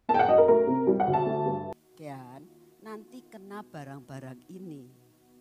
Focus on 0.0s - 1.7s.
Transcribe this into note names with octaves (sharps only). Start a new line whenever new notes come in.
A#3 A5
G5
F#5
F#2 D#5
A#4
A3 A#4
C3
G3
F#5
D2
A5
A3
G2